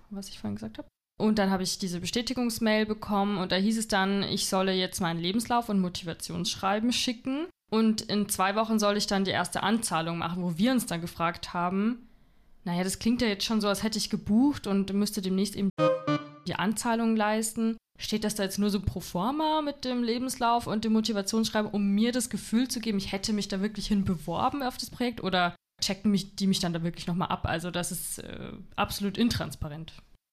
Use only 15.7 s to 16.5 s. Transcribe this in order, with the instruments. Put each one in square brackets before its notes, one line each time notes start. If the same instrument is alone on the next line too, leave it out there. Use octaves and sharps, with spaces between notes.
[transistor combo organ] D#3 D#4 [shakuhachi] C5
[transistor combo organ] D3 D4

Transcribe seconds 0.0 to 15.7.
Was ich vorhin gesagt habe. Und dann habe ich diese Bestätigungsmail bekommen und da hieß es dann, ich solle jetzt meinen Lebenslauf und Motivationsschreiben schicken. Und in zwei Wochen soll ich dann die erste Anzahlung machen, wo wir uns dann gefragt haben, naja, das klingt ja jetzt schon so, als hätte ich gebucht und müsste demnächst eben